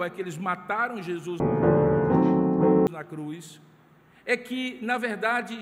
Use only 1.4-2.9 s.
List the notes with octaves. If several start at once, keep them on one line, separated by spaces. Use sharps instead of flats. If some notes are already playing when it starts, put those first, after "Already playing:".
Already playing: E1 D#2 D3 F3 A3
E1 D#2 D3 F3 A3
D#3 F#3 A3 C4
D#3 F#3 A3 C4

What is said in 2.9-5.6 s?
na cruz, é que, na verdade,